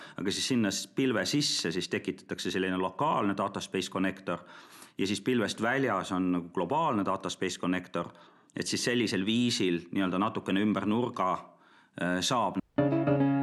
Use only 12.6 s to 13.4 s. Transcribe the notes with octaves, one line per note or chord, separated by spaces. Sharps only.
C#3 D4
E4
C#3 D4
C#4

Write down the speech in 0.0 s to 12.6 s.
aga siis sinna pilve sisse siis tekitatakse selline lokaalne data space connector ja siis pilvest väljas on nagu globaalne data space connector et siis sellisel viisil nii-öelda natukene ümber nurga äh, saab